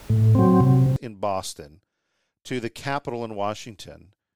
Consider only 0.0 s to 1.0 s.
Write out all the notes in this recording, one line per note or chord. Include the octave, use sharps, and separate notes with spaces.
A2
F#3 C4
C3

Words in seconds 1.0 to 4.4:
in Boston to the Capitol in Washington